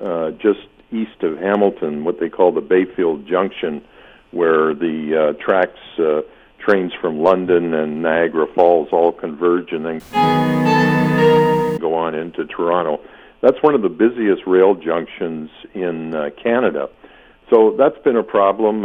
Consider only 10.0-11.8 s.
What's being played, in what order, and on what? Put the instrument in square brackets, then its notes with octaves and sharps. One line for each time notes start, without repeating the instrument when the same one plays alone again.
[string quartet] D#3 F#3 B3 G#4 G#5
A4 A5
A#4 A#5